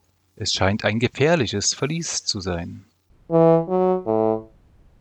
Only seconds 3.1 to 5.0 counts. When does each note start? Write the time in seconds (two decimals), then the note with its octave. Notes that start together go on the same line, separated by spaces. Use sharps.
3.31 E3
3.69 F#3
4.06 A2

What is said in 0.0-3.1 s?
Es scheint ein gefährliches Verlies zu sein.